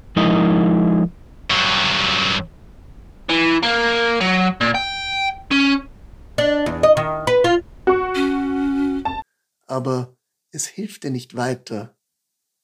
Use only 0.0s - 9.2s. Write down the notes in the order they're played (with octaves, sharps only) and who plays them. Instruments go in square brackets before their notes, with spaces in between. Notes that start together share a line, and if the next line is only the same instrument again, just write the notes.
[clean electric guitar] F3 G#3 D#4 E4 A#4 D#5
[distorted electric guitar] G2 F#3
[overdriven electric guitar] E3
A#3
F#3
A#2
G5
C#4
[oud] D4
E2
D#5
D#3
B4
F4
[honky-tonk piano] F#4 C#6
[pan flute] C#4
[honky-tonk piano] A5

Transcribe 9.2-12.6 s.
aber es hilft dir nicht weiter,